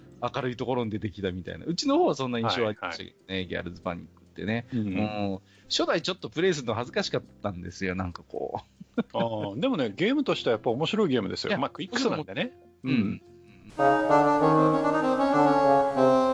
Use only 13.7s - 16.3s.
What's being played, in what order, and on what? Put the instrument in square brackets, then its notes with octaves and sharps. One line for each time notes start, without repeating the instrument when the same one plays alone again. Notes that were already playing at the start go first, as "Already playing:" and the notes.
[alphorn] C#3 [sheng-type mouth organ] D#4
[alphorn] D3 [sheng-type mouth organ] D4
[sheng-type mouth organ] D4
[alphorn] D#3 [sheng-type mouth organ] C#4
[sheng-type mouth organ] C4
C#4
D4
D#4
C4
C#4
[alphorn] D3 [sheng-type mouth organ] D4
[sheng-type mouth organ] C#4
[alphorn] C#3
[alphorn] C3 [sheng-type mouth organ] C4